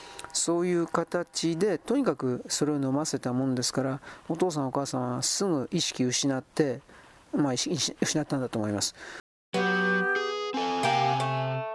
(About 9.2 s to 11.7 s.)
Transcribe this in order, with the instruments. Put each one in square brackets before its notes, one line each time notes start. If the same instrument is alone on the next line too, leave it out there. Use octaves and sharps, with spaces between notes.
[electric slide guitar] F#3 [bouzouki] B3 [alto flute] G4
[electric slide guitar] G#4
[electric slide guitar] C4 A4 [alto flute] G#5
[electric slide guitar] C3 A#5 [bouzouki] A#3 G4
[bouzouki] A3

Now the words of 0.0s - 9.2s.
そういう形で、とにかくそれを飲ませたもんですから、お父さんお母さんはすぐ意識失って、まあ、失ったんだと思います。